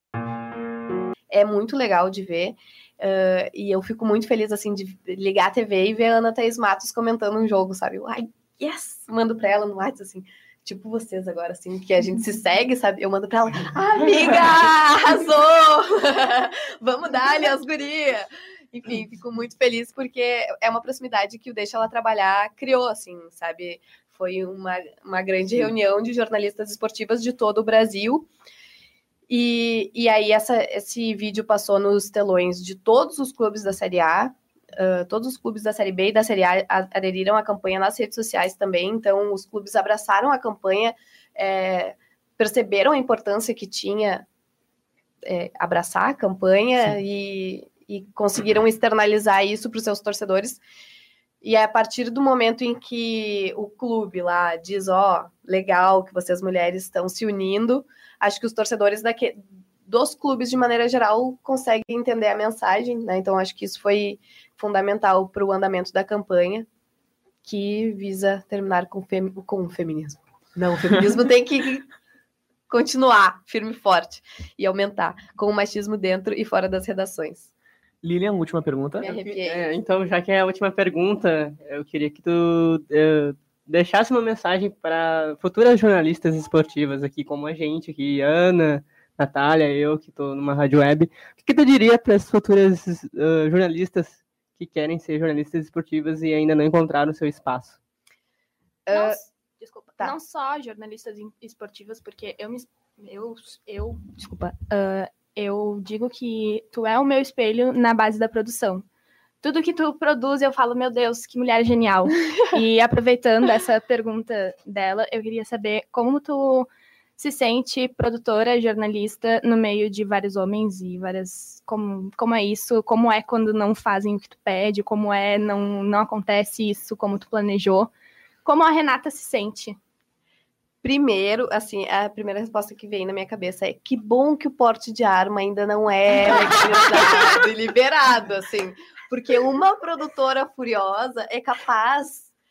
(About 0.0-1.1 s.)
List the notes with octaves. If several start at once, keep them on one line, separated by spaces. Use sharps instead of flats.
A#2
A#3
F#3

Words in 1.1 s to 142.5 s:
é muito legal de ver. Uh, e eu fico muito feliz, assim, de ligar a TV e ver a Ana Thaís Matos comentando um jogo, sabe? Ai, yes! Mando pra ela no WhatsApp, assim, tipo vocês agora, assim, que a gente se segue, sabe? Eu mando pra ela, amiga, arrasou! Vamos dar ali as gurias! Enfim, fico muito feliz porque é uma proximidade que o Deixa Ela Trabalhar criou, assim, sabe? Foi uma, uma grande reunião de jornalistas esportivas de todo o Brasil. E, e aí essa, esse vídeo passou nos telões de todos os clubes da Série A, uh, todos os clubes da Série B e da Série A aderiram à campanha nas redes sociais também, então os clubes abraçaram a campanha, é, perceberam a importância que tinha é, abraçar a campanha e, e conseguiram externalizar isso para os seus torcedores. E é a partir do momento em que o clube lá diz, ó, oh, legal que vocês mulheres estão se unindo, acho que os torcedores daqui, dos clubes, de maneira geral, conseguem entender a mensagem, né? Então, acho que isso foi fundamental para o andamento da campanha, que visa terminar com, fem, com o feminismo. Não, o feminismo tem que continuar firme e forte e aumentar, com o machismo dentro e fora das redações. Lilian, última pergunta. Me É, então, já que é a última pergunta, eu queria que tu uh, deixasse uma mensagem para futuras jornalistas esportivas aqui, como a gente aqui, Ana, Natália, eu que estou numa rádio web, o que, que tu diria para as futuras uh, jornalistas que querem ser jornalistas esportivas e ainda não encontraram o seu espaço? Não, uh, desculpa, tá. não só jornalistas esportivas, porque eu me, eu, eu desculpa, uh, eu digo que tu é o meu espelho na base da produção tudo que tu produz, eu falo, meu Deus, que mulher genial. e aproveitando essa pergunta dela, eu queria saber como tu se sente produtora, jornalista no meio de vários homens e várias como como é isso, como é quando não fazem o que tu pede, como é não não acontece isso como tu planejou. Como a Renata se sente? Primeiro, assim, a primeira resposta que vem na minha cabeça é que bom que o porte de arma ainda não é legalizado e liberado, assim, porque uma produtora furiosa é capaz